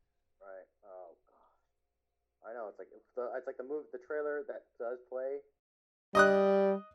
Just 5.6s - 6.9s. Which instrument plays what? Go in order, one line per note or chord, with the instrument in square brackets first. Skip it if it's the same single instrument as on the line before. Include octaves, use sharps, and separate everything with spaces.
[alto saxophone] G3 [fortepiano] D#5 D#6 F#6